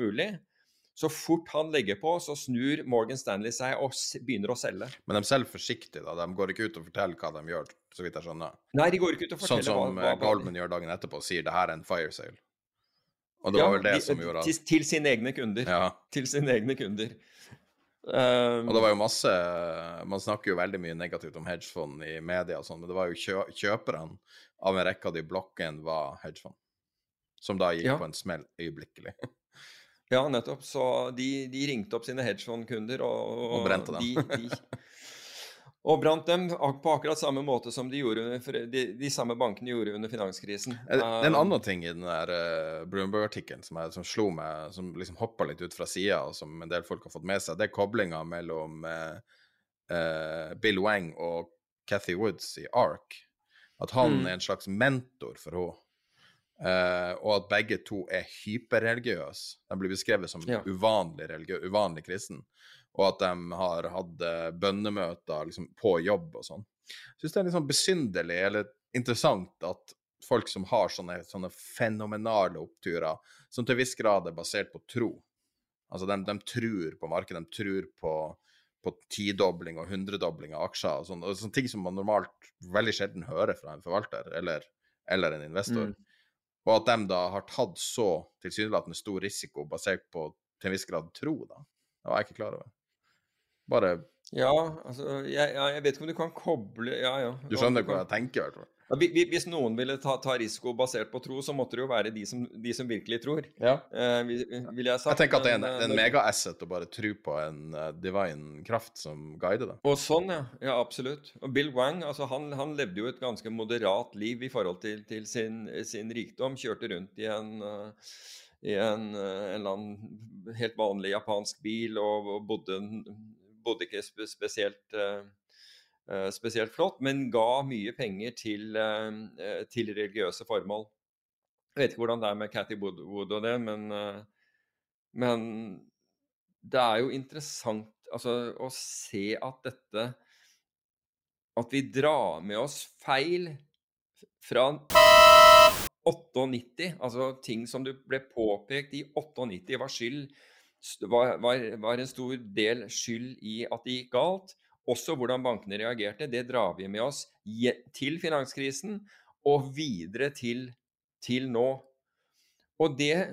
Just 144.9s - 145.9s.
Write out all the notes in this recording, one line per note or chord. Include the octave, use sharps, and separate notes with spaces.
D#5 E5 B5 C6 E6